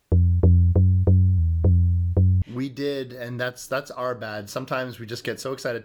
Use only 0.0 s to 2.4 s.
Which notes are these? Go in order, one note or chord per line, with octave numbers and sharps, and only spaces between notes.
F2
F2
F#2
F#2
E2
F#2
F2
F#2